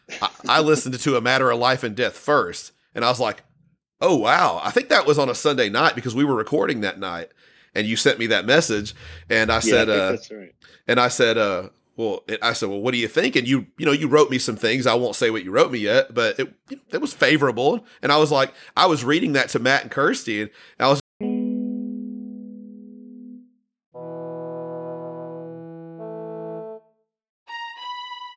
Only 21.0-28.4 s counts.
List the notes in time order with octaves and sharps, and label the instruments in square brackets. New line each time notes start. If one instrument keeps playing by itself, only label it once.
[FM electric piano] G#3 B3
[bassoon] B2 [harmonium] E3
[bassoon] A3
[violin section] A#5
B5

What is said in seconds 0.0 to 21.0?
"I, I listened to a matter of life and death first. and I was like, "Oh wow!" I think that was on a Sunday night because we were recording that night, and you sent me that message, and I Yeah, said, I uh, that's right. and I said, uh, well, it, I said, well, what do you think? And you, you know, you wrote me some things. I won't say what you wrote me yet, but it, it was favorable. And I was like, I was reading that to Matt and Kirsty, and I was